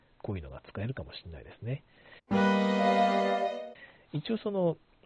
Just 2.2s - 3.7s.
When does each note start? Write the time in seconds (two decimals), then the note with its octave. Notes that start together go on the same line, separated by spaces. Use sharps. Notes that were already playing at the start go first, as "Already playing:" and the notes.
2.31 G3 A#3 B3 B4 D#5
2.77 G4 D5 F5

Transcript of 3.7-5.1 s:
一応その、